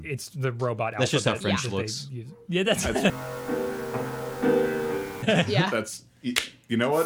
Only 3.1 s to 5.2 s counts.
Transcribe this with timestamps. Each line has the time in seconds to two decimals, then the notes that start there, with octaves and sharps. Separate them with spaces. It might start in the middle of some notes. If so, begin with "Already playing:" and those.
Already playing: F1
3.48 D#2 D#3 B3
3.94 F1
4.42 D#2 D#3 B3
4.90 G2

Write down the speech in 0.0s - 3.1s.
it's the robot. That's just how French that they looks. Yeah, that's